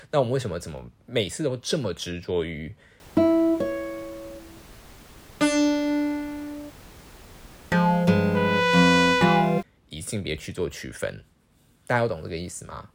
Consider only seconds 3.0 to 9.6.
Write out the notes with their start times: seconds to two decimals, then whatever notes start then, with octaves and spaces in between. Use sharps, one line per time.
3.17 E4
3.60 C#5
5.41 D4
7.72 F3 G#3
8.07 G2 G#3
8.37 B4
8.73 F2
9.21 E3 G3 F4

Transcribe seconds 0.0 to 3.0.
那我们为什么怎么每次都这么执着于